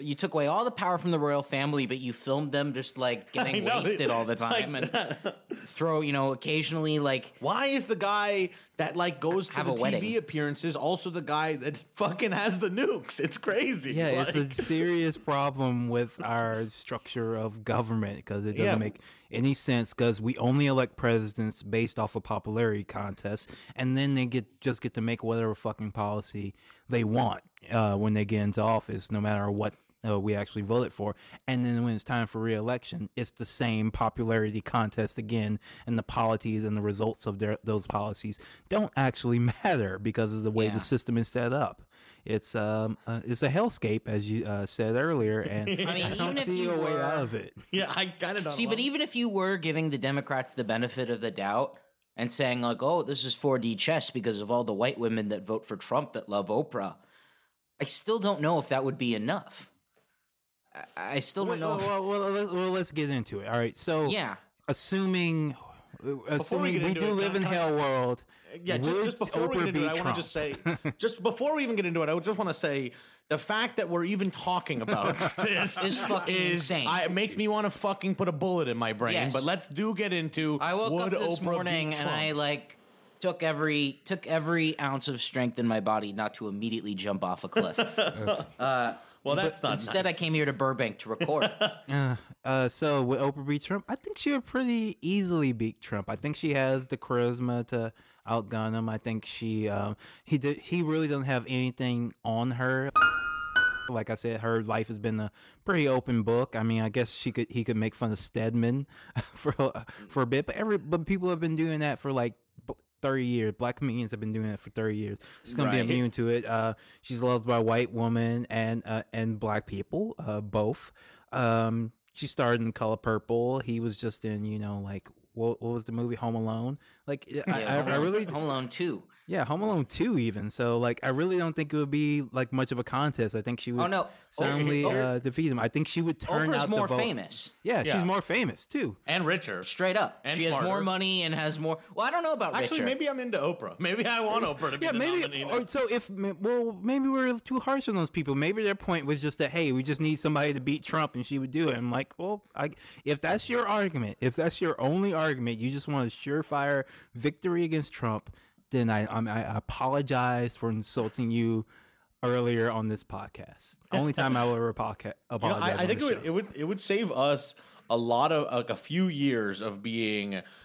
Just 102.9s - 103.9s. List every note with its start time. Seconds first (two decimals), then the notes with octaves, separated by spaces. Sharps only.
102.96 D#6
103.01 F6
103.56 F#6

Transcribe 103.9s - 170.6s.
Like I said, her life has been a pretty open book. I mean, I guess she could, he could make fun of Stedman for for a bit, but every, but people have been doing that for like. B- 30 years. Black comedians have been doing it for 30 years. She's going Right. to be immune to it. Uh, she's loved by white women and uh, and black people, uh, both. Um, she starred in Color Purple. He was just in, you know, like what, what was the movie Home Alone? Like I, Yeah, I, Home I Alone- really, Home Alone two. yeah, Home Alone two even. So like I really don't think it would be like much of a contest. I think she would Oh, no. soundly Oh, uh, defeat him. I think she would turn Oprah's out more the vote. famous. Yeah, Yeah. she's more famous too. and richer. Straight up, And she has more money and has more. Well, I don't know about Actually, richer. maybe I'm into Oprah. Maybe I want Oprah to be Yeah, the maybe. nominee. Or so if well, maybe we're too harsh on those people. Maybe their point was just that hey, we just need somebody to beat Trump, and she would do it. I'm like, well, I, if that's your argument, if that's your only argument, you just want a surefire victory against Trump, then I I'm, I apologize for insulting you earlier on this podcast. Only time I will ever podca- You know, apologize. I, I think it would, it would it would save us a lot of like a few years of being